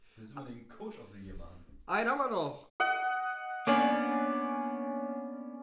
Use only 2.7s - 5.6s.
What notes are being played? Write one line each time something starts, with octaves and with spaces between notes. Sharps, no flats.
D#5 F#5
A#3 B3 C#4 D4 D5 G#5